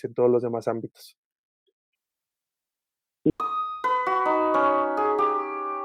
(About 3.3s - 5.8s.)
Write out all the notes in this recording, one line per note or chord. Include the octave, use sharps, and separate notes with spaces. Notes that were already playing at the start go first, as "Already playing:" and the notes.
D#6
B4
F#4
D#4
C#4
G#4
G4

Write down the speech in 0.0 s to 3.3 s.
en todos los demás ámbitos. Sí,